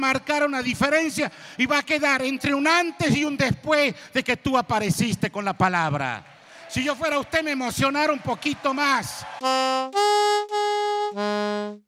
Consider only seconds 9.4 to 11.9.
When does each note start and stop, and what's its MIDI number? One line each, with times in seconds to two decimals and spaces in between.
9.43 9.84 60
9.95 10.40 68
10.52 11.07 68
11.14 11.72 56